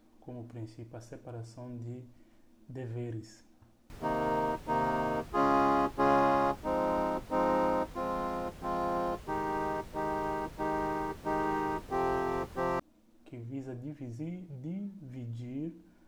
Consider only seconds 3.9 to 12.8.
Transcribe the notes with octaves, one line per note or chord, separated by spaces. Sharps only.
C3 D#3 A#3 D#4
C3 D#3 A#3 D#4
C#3 G#3 C#4 F4 G#4
C#3 G#3 C#4 F4 G#4
F3 G#3 C4 D#4
F3 G#3 C4 D#4
F3 G#3 C4 F4
F3 G#3 C4 F4
D#3 G#3 D#4 G4
D#3 G#3 D#4 G4
D#3 G#3 D#4 G4
D#3 G#3 D#4 G4
F2 C3 F3 C4 G4
C3 F3 C4 G4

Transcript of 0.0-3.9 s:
como princípio a separação de deveres,